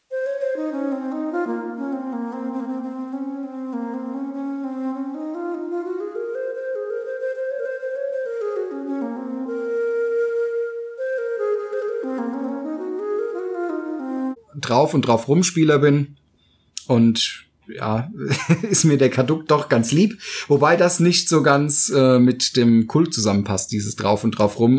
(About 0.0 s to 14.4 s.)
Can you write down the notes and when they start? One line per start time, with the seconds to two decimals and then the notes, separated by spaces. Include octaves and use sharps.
0.11 C5
0.26 C#5
0.42 C5
0.56 D#4
0.72 C#4
0.92 C4
1.12 D#4
1.32 F4
1.47 A#3
1.78 C#4
1.92 C4
2.13 A#3
2.33 C4
2.53 C4
2.60 A#3
2.68 C4
2.83 C4
3.13 C#4
3.43 C4
3.73 A#3
3.94 C4
4.14 C#4
4.34 C#4
4.64 C4
4.94 C#4
5.15 D#4
5.35 F4
5.54 D#4
5.70 F4
5.84 F#4
6.00 G#4
6.15 A#4
6.35 C5
6.55 C5
6.75 G#4
6.90 A#4
7.05 C5
7.21 C5
7.36 C5
7.51 C#5
7.59 A#4
7.65 C5
7.81 C5
7.96 C#5
8.11 C5
8.26 A#4
8.41 G#4
8.56 F#4
8.71 C#4
8.86 C#4
9.02 A#3
9.17 C4
9.47 A#4
10.98 C5
11.18 A#4
11.38 G#4
11.58 G#4
11.73 C5
11.82 G#4
11.89 A#4
12.03 C4
12.18 A#3
12.34 C#4
12.44 C4
12.49 C#4
12.64 D#4
12.79 F#4
12.99 G#4
13.19 A#4
13.34 F4
13.39 F#4
13.54 F4
13.69 D#4
13.84 D#4
14.00 C4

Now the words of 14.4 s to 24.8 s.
drauf und drauf rumspieler bin und ja, ist mir der Kaduk doch ganz lieb. Wobei das nicht so ganz äh, mit dem Kult zusammenpasst, dieses drauf und drauf rum.